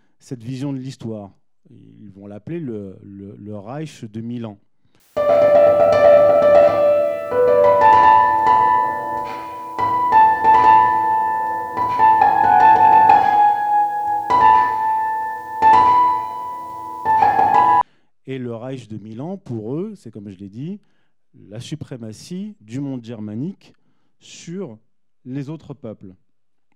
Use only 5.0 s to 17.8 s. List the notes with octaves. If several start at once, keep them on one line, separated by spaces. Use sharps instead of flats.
D5
E5
D5
E5
D5
E5
D5
E5
D5
E5
D5
E5
D5
B4
D5
B5
A5
B5
A5
B5
B5
A5
A5
B5
A5
B5
A5
G#5
F#5
A5
A5
A5
G#5
B5
A5
A5
B5
A5
G#5
G#5
B5